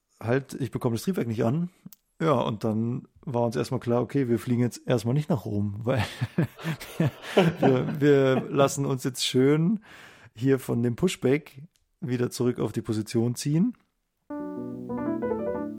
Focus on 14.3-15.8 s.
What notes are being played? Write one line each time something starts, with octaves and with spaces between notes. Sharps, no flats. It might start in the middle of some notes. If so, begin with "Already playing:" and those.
Already playing: D4
F#3
B2
F#3
B2 B3
D4
A3 E4
A2 B4
A4
F#3 D5
B4
A2 D4